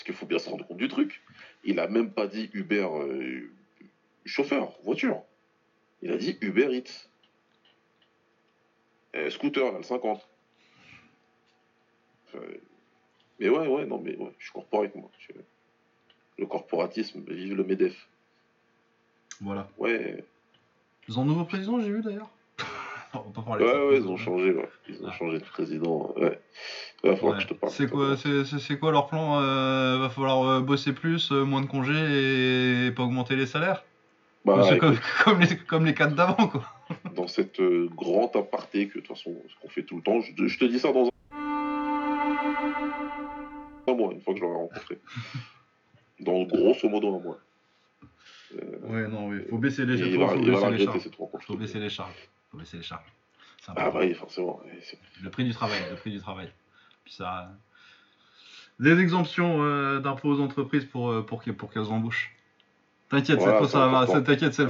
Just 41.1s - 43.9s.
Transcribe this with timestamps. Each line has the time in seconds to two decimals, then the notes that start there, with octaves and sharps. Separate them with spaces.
41.34 C4 D4